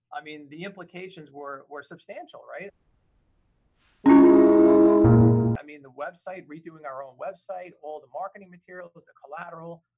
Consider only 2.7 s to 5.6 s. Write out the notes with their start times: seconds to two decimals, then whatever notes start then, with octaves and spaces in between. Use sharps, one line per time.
4.06 G#3 C#4 E4 F4
5.04 A#2